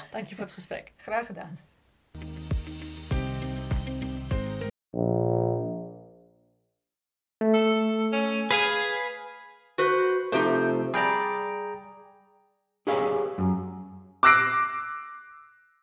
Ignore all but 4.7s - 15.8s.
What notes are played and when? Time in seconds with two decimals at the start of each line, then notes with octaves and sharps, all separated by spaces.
4.94 A#1
7.41 A3
7.54 A4
8.12 C#4
8.51 G#4 B4 F5 G#5
9.78 F#4 B4 C5
10.32 C3 F3 A3 D#4 G4 C5
10.94 G3 G#4 D5 G5 A#5
12.87 G4 G#4 B4 C#5 D#5 F5
13.38 F#2
14.23 D6 E6 F#6 A#6 C7 D7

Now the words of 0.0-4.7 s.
Dank je voor het gesprek. Graag gedaan.